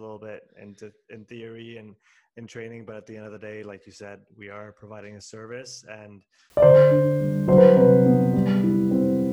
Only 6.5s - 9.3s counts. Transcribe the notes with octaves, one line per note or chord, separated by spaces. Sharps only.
D5
D3 C5
D4
G3
F#3 C5
B4
C3 B4
B3
G3
E4
C4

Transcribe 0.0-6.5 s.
a little bit into in theory and in training, but at the end of the day, like you said, we are providing a service and